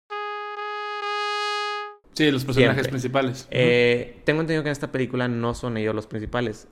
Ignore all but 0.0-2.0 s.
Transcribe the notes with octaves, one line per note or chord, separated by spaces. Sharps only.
G#4
G#4
G#4